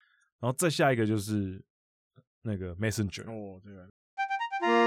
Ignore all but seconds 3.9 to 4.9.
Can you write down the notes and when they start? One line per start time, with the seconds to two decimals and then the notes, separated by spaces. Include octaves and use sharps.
4.18 G5
4.30 G5
4.40 A#5
4.52 G5
4.62 A#3 F4 A#5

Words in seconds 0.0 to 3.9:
然后再下一个就是 那个 Messenger 哦，对，